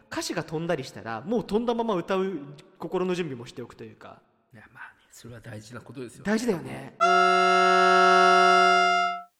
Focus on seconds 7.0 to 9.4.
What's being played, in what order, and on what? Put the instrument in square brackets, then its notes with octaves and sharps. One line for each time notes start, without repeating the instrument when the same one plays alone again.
[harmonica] F#3 F5 E6